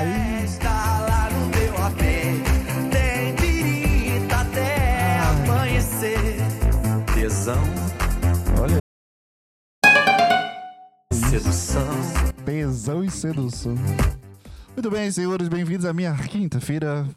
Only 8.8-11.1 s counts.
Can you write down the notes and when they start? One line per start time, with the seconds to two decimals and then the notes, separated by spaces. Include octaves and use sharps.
9.84 G#5
9.95 D5
10.07 G5
10.19 F5
10.30 F#5